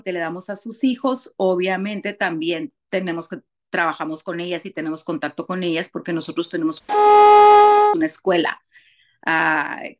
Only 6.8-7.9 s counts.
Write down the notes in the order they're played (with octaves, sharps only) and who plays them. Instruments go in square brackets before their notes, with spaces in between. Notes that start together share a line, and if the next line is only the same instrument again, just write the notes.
[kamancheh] G#4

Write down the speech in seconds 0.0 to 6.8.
que le damos a sus hijos, obviamente también tenemos que trabajamos con ellas y tenemos contacto con ellas porque nosotros tenemos